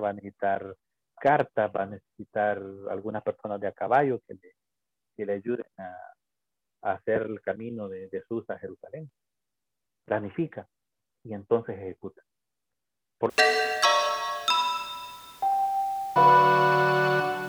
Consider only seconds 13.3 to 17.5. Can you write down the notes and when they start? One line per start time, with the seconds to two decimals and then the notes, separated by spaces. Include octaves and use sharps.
13.38 A4 D#5 F#5 G6 B6 F7
13.82 D5 F5 A#5 C#6 E6 G#6
14.48 B5 E6
15.42 G5
16.16 D3 F#3 F#4 B4 F5 B5